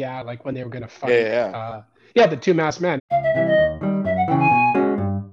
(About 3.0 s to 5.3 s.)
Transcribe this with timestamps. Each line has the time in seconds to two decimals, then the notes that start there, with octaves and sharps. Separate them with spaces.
3.11 C#2 F5
3.23 E5
3.34 C3 E3 G3 E5
3.46 D#5
3.58 D#2
3.81 D#3 G3
4.04 F#2 E5
4.17 F#5
4.28 E3 G5
4.31 C#3
4.39 G#5
4.51 B2
4.74 G#3 C#4 F#4
4.98 G2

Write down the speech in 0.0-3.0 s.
Yeah, like when they were gonna fight. Yeah, yeah. Uh, yeah, the two masked men.